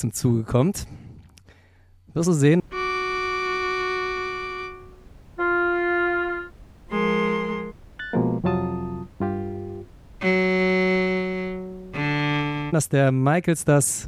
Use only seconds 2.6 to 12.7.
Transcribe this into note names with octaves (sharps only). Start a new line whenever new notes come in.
F#4 D6
F4
F3 G#3 A#4 C6
F#6 A6
B2 F3 G#3 A#3
F2 C3 F#3 F4 A5 D#6
G2 F4 G4
F#3
D3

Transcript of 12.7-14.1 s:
dass der Michaels das